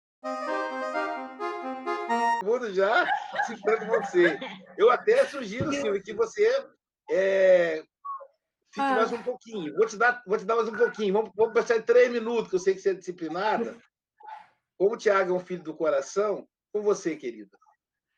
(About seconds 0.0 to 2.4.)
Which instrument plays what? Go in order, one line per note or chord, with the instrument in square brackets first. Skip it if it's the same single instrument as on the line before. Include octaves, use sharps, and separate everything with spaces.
[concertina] C4 D#5
D5
D#4 G4 C5
C4 C5
D#5
D#4 G4 F5
C4
F4 G#4
C4
F4 G#4
A#3 A#5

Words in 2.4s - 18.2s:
mundo já citando você. Eu até sugiro, Silvio, que você é, fique Ah. mais um pouquinho. Vou te, dar, vou te dar mais um pouquinho. Vamos, vamos passar em três minutos, que eu sei que você é disciplinada. Como o Tiago é um filho do coração, com você, querida.